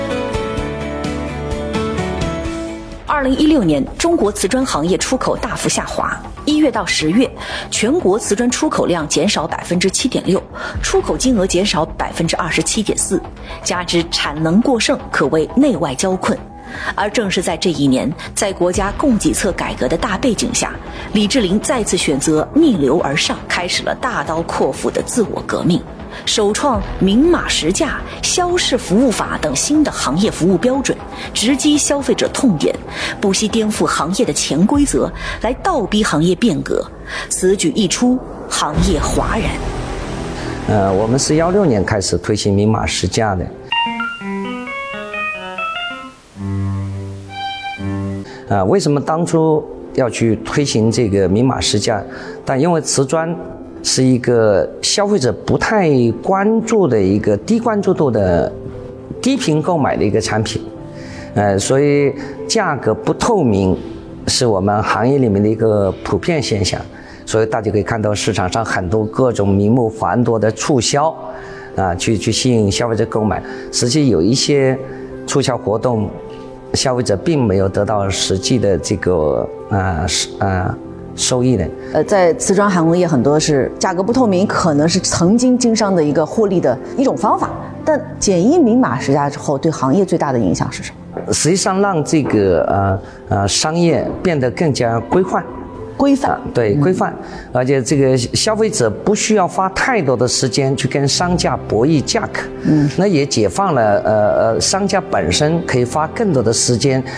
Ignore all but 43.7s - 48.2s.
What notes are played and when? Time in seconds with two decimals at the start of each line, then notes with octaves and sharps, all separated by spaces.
43.72 A#5
43.86 A#3
44.00 F6
44.21 G3
44.45 B3
44.67 C#5
44.94 G#3
45.14 D#5
45.35 F#3
45.58 E5
45.76 F5
45.90 C4
46.36 G2
47.31 G5
47.80 G2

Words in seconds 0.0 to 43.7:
二零一六年，中国瓷砖行业出口大幅下滑。一月到十月，全国瓷砖出口量减少百分之七点六，出口金额减少百分之二十七点四，加之产能过剩，可谓内外交困。而正是在这一年，在国家供给侧改革的大背景下，李志林再次选择逆流而上，开始了大刀阔斧的自我革命。首创明码实价、消市服务法等新的行业服务标准，直击消费者痛点，不惜颠覆行业的潜规则，来倒逼行业变革。此举一出，行业哗然。呃，我们是幺六年开始推行明码实价的，